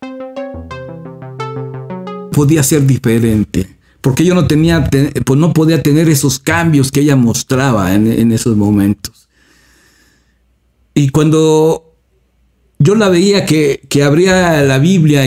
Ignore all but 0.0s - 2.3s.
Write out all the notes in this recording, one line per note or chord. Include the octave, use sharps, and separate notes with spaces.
C4 C5
C4
C4 C#5
E2
C3 C5
E3
C3
C3
C3 A4
C3
C3
F#3
G#4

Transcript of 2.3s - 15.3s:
podía ser diferente, por qué yo no tenía, pues no podía tener esos cambios que ella mostraba en, esos momentos. Y cuando yo la veía que, que abría la Biblia